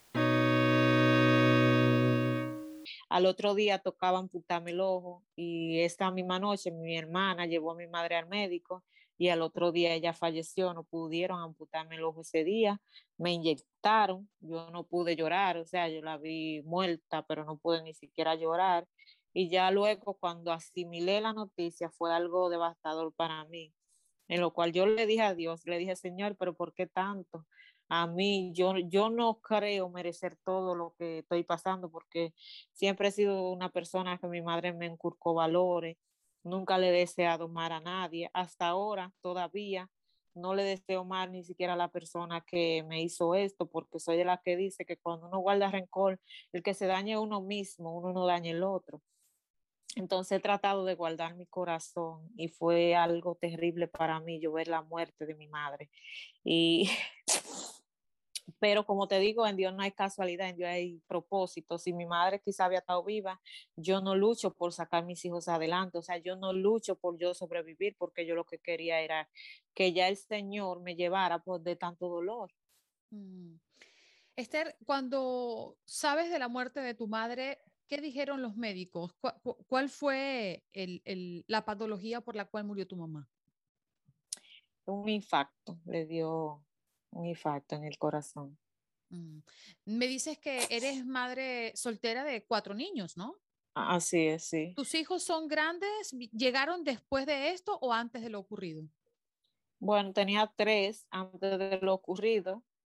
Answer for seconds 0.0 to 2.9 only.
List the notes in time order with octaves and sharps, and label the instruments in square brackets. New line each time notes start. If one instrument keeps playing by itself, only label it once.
[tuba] B2 [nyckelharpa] D#4 C#5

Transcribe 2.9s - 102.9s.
Al otro día tocaba amputarme el ojo y esta misma noche mi hermana llevó a mi madre al médico y al otro día ella falleció, no pudieron amputarme el ojo ese día, me inyectaron, yo no pude llorar, o sea, yo la vi muerta, pero no pude ni siquiera llorar. Y ya luego cuando asimilé la noticia fue algo devastador para mí, en lo cual yo le dije a Dios, le dije, Señor, pero ¿por qué tanto? A mí, yo, yo no creo merecer todo lo que estoy pasando porque siempre he sido una persona que mi madre me inculcó valores, Nunca le he deseado mal a nadie. Hasta ahora todavía no le deseo mal ni siquiera a la persona que me hizo esto, porque soy de la que dice que cuando uno guarda rencor, el que se dañe uno mismo, uno no daña el otro. Entonces he tratado de guardar mi corazón y fue algo terrible para mí yo ver la muerte de mi madre. Y pero como te digo, en Dios no hay casualidad, en Dios hay propósito. Si mi madre quizá había estado viva, yo no lucho por sacar mis hijos adelante, o sea, yo no lucho por yo sobrevivir, porque yo lo que quería era que ya el Señor me llevara pues, de tanto dolor. Mm. Esther, cuando sabes de la muerte de tu madre, ¿qué dijeron los médicos? ¿Cuál, fue la patología por la cual murió tu mamá? Un infarto, le dio un infarto en el corazón. Mm. Me dices que eres madre soltera de cuatro niños, ¿no? Así es, sí. ¿Tus hijos son grandes? ¿Llegaron después de esto o antes de lo ocurrido? Bueno, tenía tres antes de lo ocurrido